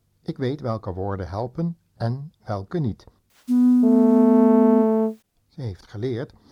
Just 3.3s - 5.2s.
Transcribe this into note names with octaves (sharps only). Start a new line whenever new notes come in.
B3
A3